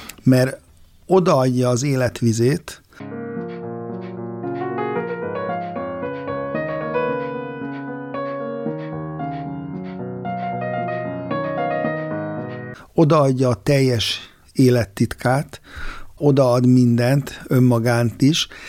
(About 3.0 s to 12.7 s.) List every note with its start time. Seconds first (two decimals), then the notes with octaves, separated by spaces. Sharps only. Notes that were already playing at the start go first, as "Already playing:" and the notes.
Already playing: G#2 C#3
3.11 A#3
3.36 F3
3.63 A#2
3.89 F#3
4.17 A#2
4.43 C#3 F4
4.61 F#4
4.70 A#3
4.78 G#4
4.95 F3 A#4
5.09 A#4
5.22 G#2 B4
5.35 C#5
5.48 F3 F5
5.76 F2 C#5
6.02 C#3 B4
6.27 C#2 C#5
6.54 D#3 D#5
6.68 C#5
6.81 A#3 C#5
6.94 B4
7.08 C#3
7.34 B3
7.61 C#3
7.87 B3
8.14 C#3 C#5
8.40 A#3
8.66 D#3
8.92 D#2
9.19 C#3 F5
9.46 F#2
9.73 F#3
9.99 B2
10.25 F#3 F5
10.43 F5
10.52 B2
10.61 D#5
10.73 F3 F5
10.88 D#5
11.05 F#2
11.31 D#3 C#5
11.44 D#5
11.57 B3 F5
11.70 D#5
11.84 D#3 D#5
12.11 G#2
12.37 B2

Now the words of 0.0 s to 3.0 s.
mert odaadja az életvizét,